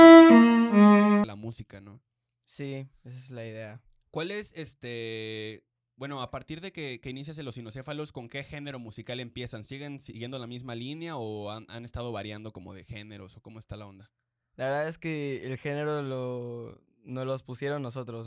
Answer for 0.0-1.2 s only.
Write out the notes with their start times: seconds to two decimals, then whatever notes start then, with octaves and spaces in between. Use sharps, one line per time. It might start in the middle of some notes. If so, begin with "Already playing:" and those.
Already playing: E4
0.33 A#3
0.73 G#3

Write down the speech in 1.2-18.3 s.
la música, ¿no? Sí, esa es la idea. ¿Cuál es este... Bueno, a partir de que, que inicias en los sinocéfalos, ¿con qué género musical empiezan? ¿Siguen siguiendo la misma línea o han, han estado variando como de géneros o cómo está la onda? La verdad es que el género lo, no los pusieron nosotros,